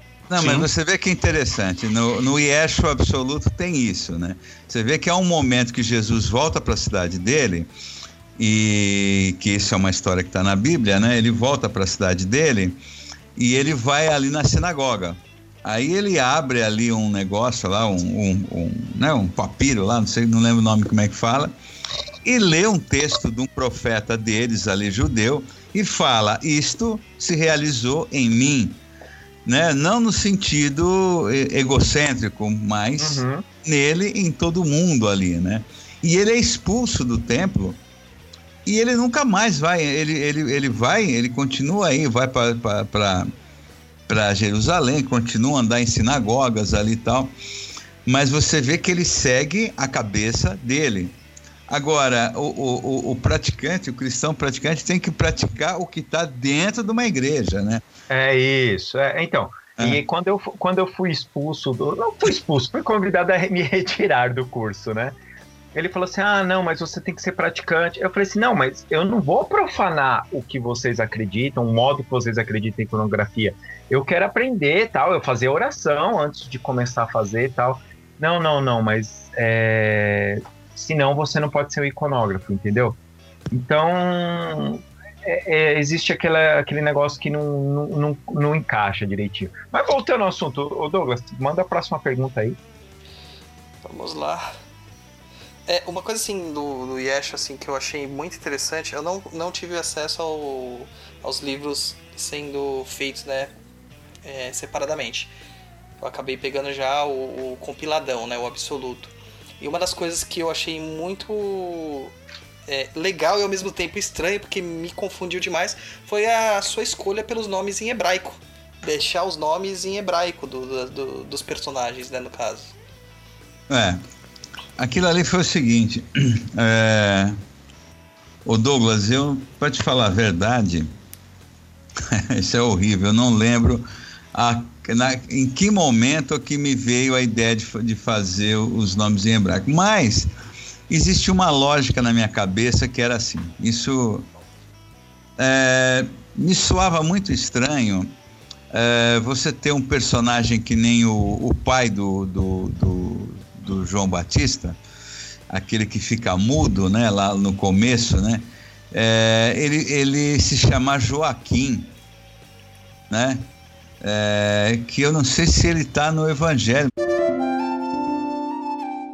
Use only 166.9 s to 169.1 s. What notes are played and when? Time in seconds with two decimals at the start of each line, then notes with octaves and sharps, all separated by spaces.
166.97 F4 D5
167.08 F4 D5
167.18 E4 E5
167.29 C4
167.39 G5
167.60 A5
167.80 A5
167.93 D4
168.07 D4
168.51 A#5
168.62 A5
168.78 A5
168.83 G5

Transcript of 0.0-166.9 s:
Não, Sim. mas você vê que é interessante. No, no Yeshua absoluto tem isso, né? Você vê que há um momento que Jesus volta para a cidade dele, e que isso é uma história que está na Bíblia, né? Ele volta para a cidade dele e ele vai ali na sinagoga. Aí ele abre ali um negócio lá, um, um, um, né, um papiro lá, não sei, não lembro o nome como é que fala, e lê um texto de um profeta deles ali, judeu, e fala: Isto se realizou em mim né? Não no sentido egocêntrico, mas uhum, nele em todo mundo ali, né? E ele é expulso do templo e ele nunca mais vai. Ele, ele, ele vai, ele continua aí, vai para Jerusalém, continua a andar em sinagogas ali e tal. Mas você vê que ele segue a cabeça dele. Agora, o, o, o- o praticante, o cristão praticante, tem que praticar o que está dentro de uma igreja, né? É isso. É, então, É. e quando eu, quando eu fui expulso, do, não fui expulso, fui convidado a me retirar do curso, né? Ele falou assim: ah, não, mas você tem que ser praticante. Eu falei assim: não, mas eu não vou profanar o que vocês acreditam, o modo que vocês acreditam em iconografia. Eu quero aprender tal, eu fazia oração antes de começar a fazer tal. Não, não, não, mas é, senão você não pode ser um iconógrafo, entendeu? Então, é- é, existe aquela, aquele negócio que não, não, não, não encaixa direitinho. Mas voltando ao assunto, Douglas, manda a próxima pergunta aí. Vamos lá. É, uma coisa assim do, do Yeshua assim, que eu achei muito interessante, eu não, não tive acesso ao, aos livros sendo feitos né, é, separadamente. Eu acabei pegando já o, o compiladão, né, o absoluto. E uma das coisas que eu achei muito é, legal e ao mesmo tempo estranho, porque me confundiu demais, foi a sua escolha pelos nomes em hebraico. Deixar os nomes em hebraico do, do- do- dos personagens, né, no caso. É. Aquilo ali foi o seguinte. É, Douglas, eu, para te falar a verdade, isso é horrível, eu não lembro a- na- em que momento que me veio a ideia de, de fazer os nomes em hebraico. Mas existia uma lógica na minha cabeça que era assim. Isso é, me soava muito estranho é, você ter um personagem que nem o, o pai do, do, do, do João Batista, aquele que fica mudo, né, lá no começo, né, é, ele, ele se chama Joaquim, né, é, que eu não sei se ele está no Evangelho,